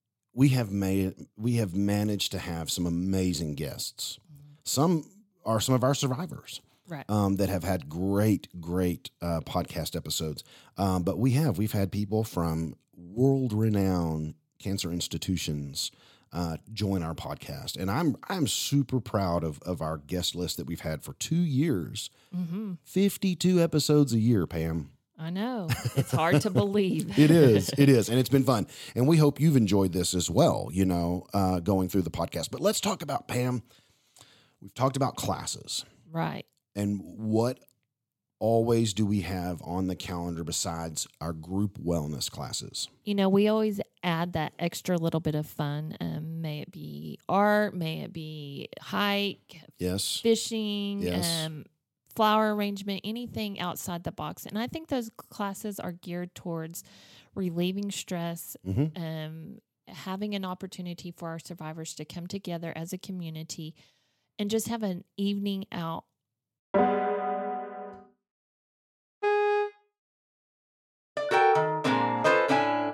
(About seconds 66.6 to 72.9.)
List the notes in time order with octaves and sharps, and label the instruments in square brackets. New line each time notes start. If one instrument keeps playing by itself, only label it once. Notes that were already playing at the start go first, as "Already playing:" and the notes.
[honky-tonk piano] G3 G#3 B3
[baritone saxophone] G#4
[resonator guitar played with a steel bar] D5
F#4 A4 A#4 G5
D#3
A#2 C#3 G#3 A#3 C4 D4
C#4 F4 A4 B4 C5 D#5
A2 C#4 D4 E4 G5 G#5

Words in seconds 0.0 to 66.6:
we have made we have managed to have some amazing guests. Some are some of our survivors Right. um, that have had great, great uh, podcast episodes. Um, but we have we've had people from world renowned cancer institutions uh, join our podcast, and I'm I'm super proud of of our guest list that we've had for two years, hmm fifty two episodes a year, Pam. I know. It's hard to believe. It is. It is. And it's been fun. And we hope you've enjoyed this as well, you know, uh, going through the podcast. But let's talk about, Pam, we've talked about classes right. and what always do we have on the calendar besides our group wellness classes? You know, we always add that extra little bit of fun. Um, may it be art, may it be hike, Yes. fishing, Yes. um, flower arrangement, anything outside the box. And I think those classes are geared towards relieving stress, Mhm. um, having an opportunity for our survivors to come together as a community and just have an evening out